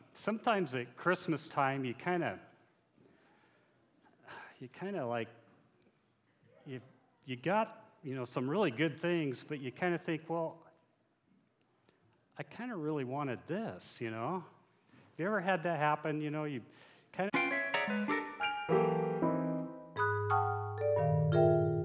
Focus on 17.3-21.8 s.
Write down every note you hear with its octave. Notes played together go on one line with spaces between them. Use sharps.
C#4 F4 B4 F5 G5
C#5 E5
G#4 C#5 D5 E5 F#5 A#5
G#3 B4
D4 G4 A4 A#4
G#5 F6 G6 D7 F7
E3 F#3 A#3 F#4 G4 A4
E3 C4 D#4 E4
G#2 G#4 B5 D#6 F#6
F#5 G5 A5 C#6 D#6 F6
A4 D5
G2 A#2 D#3 F5
F4 G#4 A#4 E5 G5